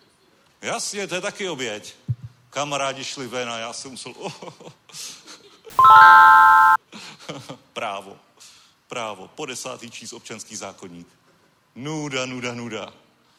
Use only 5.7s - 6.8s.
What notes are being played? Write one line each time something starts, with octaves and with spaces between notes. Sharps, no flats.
C6
E6
A5
F6
G6